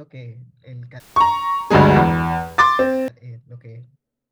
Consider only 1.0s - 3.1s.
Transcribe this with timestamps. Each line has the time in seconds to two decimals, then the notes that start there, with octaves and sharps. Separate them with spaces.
1.16 A#5 C#6
1.70 G1 D2 G2 F#3 G#3 G#4
1.96 E2
2.58 C6 D6 A6
2.79 C4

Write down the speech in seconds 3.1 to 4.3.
eh, lo que,